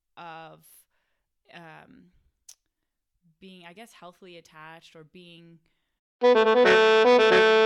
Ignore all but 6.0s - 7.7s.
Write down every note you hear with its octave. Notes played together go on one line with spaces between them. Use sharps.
B3
A3
A3
B3
F#3 A3
B3
A3
F#3 A3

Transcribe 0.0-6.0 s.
of um, being, I guess, healthily attached or being,